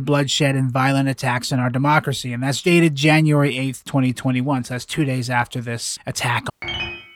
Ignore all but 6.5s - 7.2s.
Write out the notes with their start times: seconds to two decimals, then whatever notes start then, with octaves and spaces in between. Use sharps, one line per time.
6.62 C#7
6.68 G7
6.74 F#7
6.80 D#7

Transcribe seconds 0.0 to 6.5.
bloodshed and violent attacks in our democracy. And that's dated January 8th, 2021. So that's two days after this attack